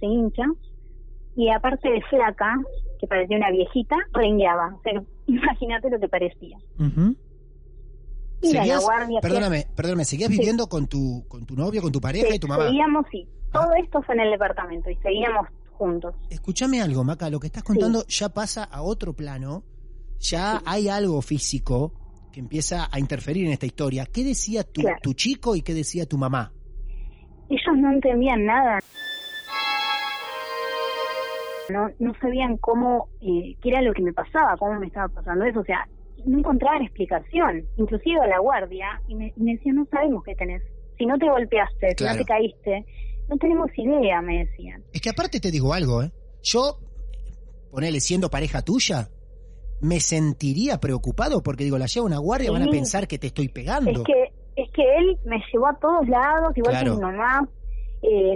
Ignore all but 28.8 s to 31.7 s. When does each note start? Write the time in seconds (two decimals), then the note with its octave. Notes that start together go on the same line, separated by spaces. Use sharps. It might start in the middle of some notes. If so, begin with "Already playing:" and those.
28.96 A6
29.49 G#5 A5 C#6 E6 G#6 C7
30.22 A#4 C5 D#5 C6 G6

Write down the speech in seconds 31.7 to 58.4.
no no sabían cómo, eh, qué era lo que me pasaba, cómo me estaba pasando eso, o sea, no encontraban explicación, inclusive a la guardia, y me, y me decían, no sabemos qué tenés, si no te golpeaste, Claro. si no te caíste, no tenemos idea, me decían. Es que aparte te digo algo, ¿eh? Yo, ponele siendo pareja tuya, me sentiría preocupado porque digo, la llevo a una guardia, van a Sí. pensar que te estoy pegando. Es que es que él me llevó a todos lados, igual Claro. que mi mamá, eh,